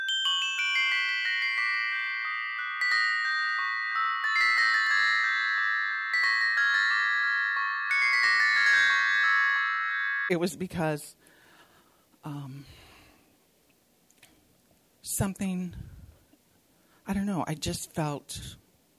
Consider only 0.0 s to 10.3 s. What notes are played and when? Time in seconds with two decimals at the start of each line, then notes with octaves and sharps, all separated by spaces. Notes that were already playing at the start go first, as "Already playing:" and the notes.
Already playing: G6
0.09 G7
0.25 C#6 F#7
0.42 E7
0.58 F#6 D7
0.75 C7
0.92 C#6 B6
1.09 B6
1.25 F#6 A#6
1.42 C7
1.58 D6 B6
1.92 G6
2.25 D#6
2.59 F#6
2.81 B6
2.91 D#6 A#6
3.25 G6
3.58 C#6
3.92 E6 G6
4.24 C#6 A6
4.36 C7
4.41 B6
4.57 E6 A#6
4.62 G6
4.74 A6
4.87 A6
4.90 D6 G#6
5.24 G6
5.58 D6
5.91 G6
6.14 B6
6.23 C#6 A#6
6.41 A#6
6.57 F6 G#6
6.74 A6
6.91 D6
7.23 F6
7.56 C#6
7.90 F#6 C#7
8.02 C7
8.13 B6
8.23 D6 A#6
8.40 A6
8.56 F6 G#6
8.66 G#6
8.73 G6
8.90 C#6
9.23 E6 G6
9.56 C#6
9.90 E6 G6